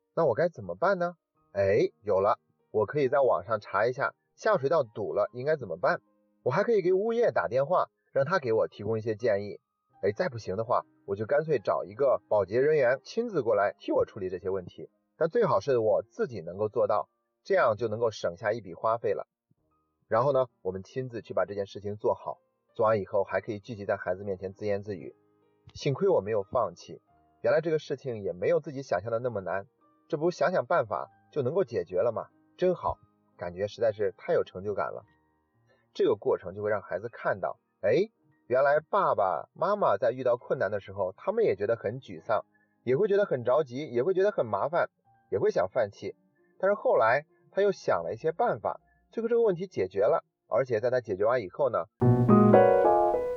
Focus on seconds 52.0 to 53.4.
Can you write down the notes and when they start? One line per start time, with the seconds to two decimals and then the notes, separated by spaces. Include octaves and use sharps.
52.01 A#1 B2
52.28 A#2 G#3 F#4 D#6
52.52 F#4 A#4 B4 C#5 D5 F#5
52.84 F4 A4 D#5 F5 G#5 D6
53.14 B4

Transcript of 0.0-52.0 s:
那我该怎么办呢？哎，有了，我可以在网上查一下下水道堵了应该怎么办。我还可以给物业打电话，让他给我提供一些建议。哎，再不行的话，我就干脆找一个保洁人员亲自过来替我处理这些问题。但最好是我自己能够做到，这样就能够省下一笔花费了。然后呢，我们亲自去把这件事情做好。做完以后，还可以继续在孩子面前自言自语。幸亏我没有放弃，原来这个事情也没有自己想象的那么难，这不想想办法就能够解决了吗？真好，感觉实在是太有成就感了。这个过程就会让孩子看到，哎，原来爸爸妈妈在遇到困难的时候，他们也觉得很沮丧，也会觉得很着急，也会觉得很麻烦，也会想放弃。但是后来他又想了一些办法，最后这个问题解决了，而且在他解决完以后呢，